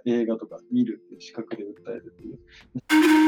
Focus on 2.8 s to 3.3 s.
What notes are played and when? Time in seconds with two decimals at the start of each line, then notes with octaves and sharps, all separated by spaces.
2.90 D#4
3.02 F4
3.08 D#4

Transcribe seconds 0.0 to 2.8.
映画とか見るっていう視覚で訴えるっていう。